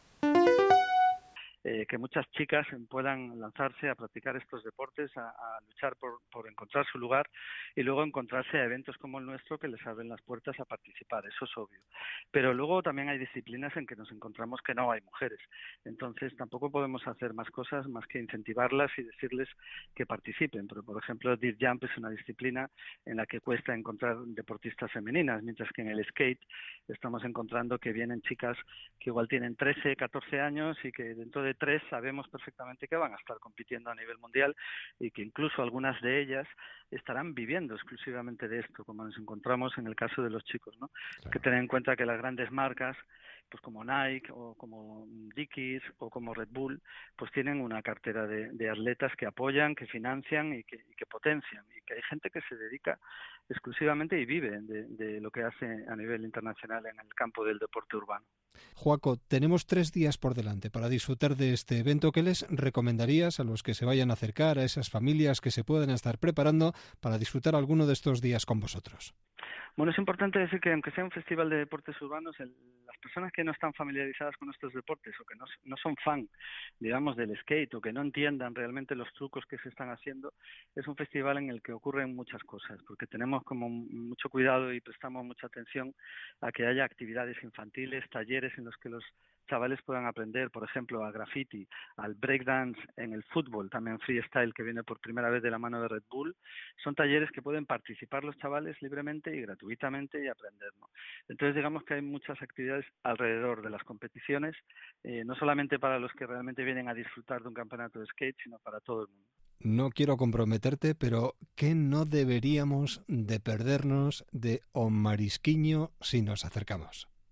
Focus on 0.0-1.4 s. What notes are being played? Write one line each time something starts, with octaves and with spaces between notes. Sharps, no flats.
D4
F4
B4
G4
F#5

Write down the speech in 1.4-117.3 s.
eh, que muchas chicas puedan lanzarse a practicar estos deportes, a, a luchar por, por encontrar su lugar y luego encontrarse a eventos como el nuestro que les abren las puertas a participar, eso es obvio. Pero luego también hay disciplinas en que nos encontramos que no hay mujeres, entonces tampoco podemos hacer más cosas más que incentivarlas y decirles que participen. Pero, por ejemplo, Deer Jump es una disciplina en la que cuesta encontrar deportistas femeninas, mientras que en el skate estamos encontrando que vienen chicas que igual tienen 13, 14 años y que dentro de tres sabemos perfectamente que van a estar compitiendo a nivel mundial y que incluso algunas de ellas estarán viviendo exclusivamente de esto, como nos encontramos en el caso de los chicos, ¿no? Hay que tener en cuenta que las grandes marcas pues como Nike o como Dickies o como Red Bull, pues tienen una cartera de, de atletas que apoyan, que financian y que, y que, potencian. Y que hay gente que se dedica exclusivamente y vive de, de, lo que hace a nivel internacional en el campo del deporte urbano. Juaco, tenemos tres días por delante para disfrutar de este evento. ¿Qué les recomendarías a los que se vayan a acercar, a esas familias que se puedan estar preparando para disfrutar alguno de estos días con vosotros? Bueno, es importante decir que aunque sea un festival de deportes urbanos, el, las personas que no están familiarizadas con estos deportes o que no, no, son fan, digamos, del skate o que no entiendan realmente los trucos que se están haciendo, es un festival en el que ocurren muchas cosas, porque tenemos como mucho cuidado y prestamos mucha atención a que haya actividades infantiles, talleres en los que los chavales puedan aprender, por ejemplo, a graffiti, al breakdance en el fútbol, también freestyle que viene por primera vez de la mano de Red Bull. Son talleres que pueden participar los chavales libremente y gratuitamente y aprender. Entonces, digamos que hay muchas actividades alrededor de las competiciones, eh, no solamente para los que realmente vienen a disfrutar de un campeonato de skate, sino para todo el mundo. No quiero comprometerte, pero ¿qué no deberíamos de perdernos de Omarisquiño si nos acercamos?